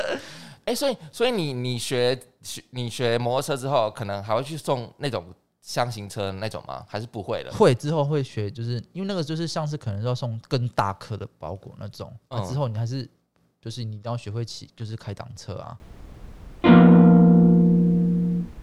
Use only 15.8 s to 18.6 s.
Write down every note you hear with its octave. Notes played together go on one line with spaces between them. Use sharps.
F3 A#3 B3 D#4 F4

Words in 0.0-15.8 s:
哎、所以所以你你学学你学摩托车之后，可能还会去送那种箱型车那种吗？还是不会的？会之后会学，就是因为那个就是像是可能要送更大颗的包裹那种，啊嗯之后你还是就是你一定要学会骑，就是开挡车啊。